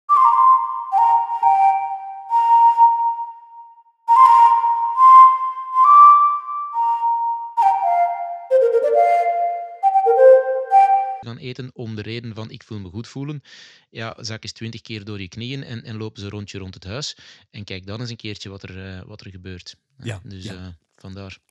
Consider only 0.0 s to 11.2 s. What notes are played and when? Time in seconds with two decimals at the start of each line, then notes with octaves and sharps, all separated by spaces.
0.09 D6
0.17 C6
0.25 A#5
0.33 C6
0.92 G5
0.98 A#5
1.31 A#5
1.43 G5
2.30 A#5
4.08 A#5
4.16 C6
4.26 A#5
4.96 C6
5.74 C6
5.84 D6
6.74 A#5
7.57 A#5
7.63 G5
7.84 F5
8.51 C5
8.61 A#4
8.72 A#4
8.83 D5
8.95 F5
9.83 G5
9.94 G5
10.06 A#4
10.16 C5
10.71 G5